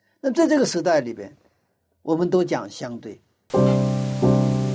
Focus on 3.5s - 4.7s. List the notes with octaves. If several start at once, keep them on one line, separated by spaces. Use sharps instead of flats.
C3 G3 D4 G4 C5
C3 G3 D4 G4 C5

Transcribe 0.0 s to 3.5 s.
那在这个时代里边，我们都讲相对，